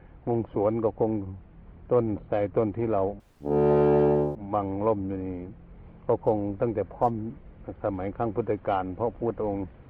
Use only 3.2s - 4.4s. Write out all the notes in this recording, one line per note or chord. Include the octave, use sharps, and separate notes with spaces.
D2